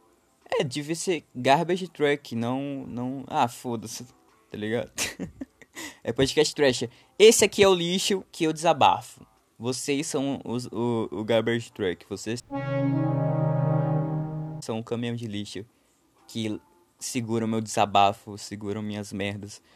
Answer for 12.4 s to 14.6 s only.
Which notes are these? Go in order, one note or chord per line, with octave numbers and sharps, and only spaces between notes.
C3 D#3 C#4
G3 C#4 D#4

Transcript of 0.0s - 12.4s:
É, devia ser garbage truck, não. não ah, foda-se, tá ligado? é podcast trash. Esse aqui é o lixo que eu desabafo. Vocês são os, o, o garbage truck, vocês